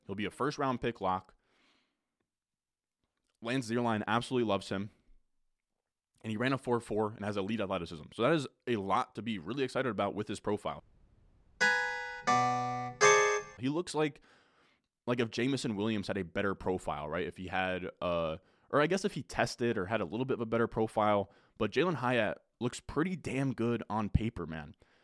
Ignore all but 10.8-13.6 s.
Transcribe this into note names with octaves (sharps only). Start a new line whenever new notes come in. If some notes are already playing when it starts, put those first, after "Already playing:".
B4 G#5 A#5
B2 D5
G#4 C5 D5 D#5 A5 C#6